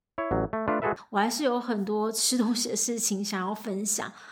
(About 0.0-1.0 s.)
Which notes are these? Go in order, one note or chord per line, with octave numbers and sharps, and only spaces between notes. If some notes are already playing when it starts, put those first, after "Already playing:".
E4 C#5
A1 F#3
A3
A3 D4 F4 B4
G#3 F#4 G#4 A4 B4 E5